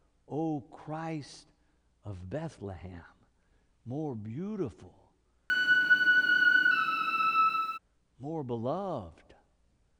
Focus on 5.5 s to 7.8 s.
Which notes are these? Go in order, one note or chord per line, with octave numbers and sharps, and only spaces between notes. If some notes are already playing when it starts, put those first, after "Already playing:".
Already playing: F#6
F#6
E6